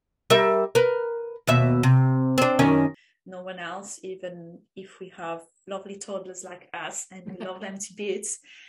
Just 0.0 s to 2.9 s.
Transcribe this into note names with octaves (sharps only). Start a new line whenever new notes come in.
G3 A#4 E5
A#4 B4
D#2 B2 E5
C3
C4 D4
F#2 D#3 C#4